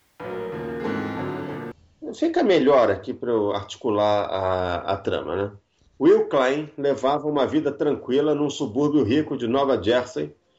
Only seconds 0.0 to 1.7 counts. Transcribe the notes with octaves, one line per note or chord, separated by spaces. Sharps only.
A#1 A2 F#3 B4
A#4
D#2 C#3 F3 A#3
G#4
G#2 E3 G#3 C4 A4
G1 F2 D3 F#3
A#2 F3 A4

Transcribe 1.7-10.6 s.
Fica melhor aqui para eu articular a, a trama, né? Will Klein levava uma vida tranquila num subúrbio rico de Nova Jersey,